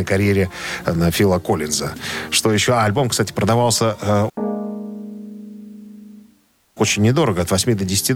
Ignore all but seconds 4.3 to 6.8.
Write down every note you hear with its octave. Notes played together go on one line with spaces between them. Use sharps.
G#3 A#3 D4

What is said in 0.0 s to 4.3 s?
карьере э, Фила Коллинза. Что еще? А, альбом, кстати, продавался э,